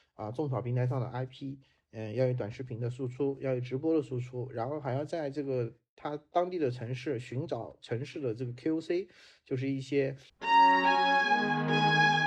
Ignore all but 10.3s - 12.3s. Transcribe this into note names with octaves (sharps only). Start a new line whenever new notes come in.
F#3 C#4 A#5
G#5
D#3 G#3 B3
G#5